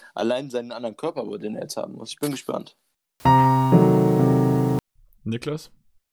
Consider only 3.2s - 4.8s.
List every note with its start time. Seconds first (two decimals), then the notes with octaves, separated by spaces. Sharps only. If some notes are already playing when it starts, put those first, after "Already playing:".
3.25 C3 A#5
3.72 D#3 F#3 A3
4.19 C3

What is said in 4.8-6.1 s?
Niklas?